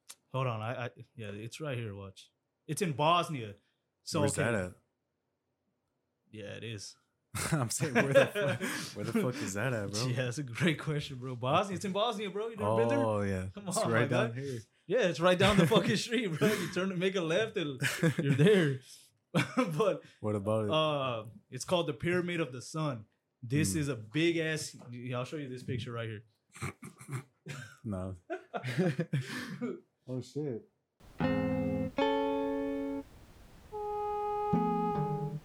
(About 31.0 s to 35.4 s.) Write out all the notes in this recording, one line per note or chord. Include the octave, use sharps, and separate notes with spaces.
E2 G#2 C4
C#4 A4
G#4
F3 A3 B3
D3 D#3 G3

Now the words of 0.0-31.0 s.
Hold on, I, I yeah, it's right here. Watch, it's in Bosnia. So Where's okay. that Yeah, it is. I'm saying where the fuck, where the fuck is that at, bro? Yeah, that's a great question, bro. Bosnia, it's in Bosnia, bro. You never been there? Oh yeah, Come it's on, right down guy. here. Yeah, it's right down the fucking street, bro. You turn and make a left, and you're there. but What about it? uh, it's called the Pyramid of the Sun. This Hmm. is a big ass. I'll show you this picture right here. no. oh shit.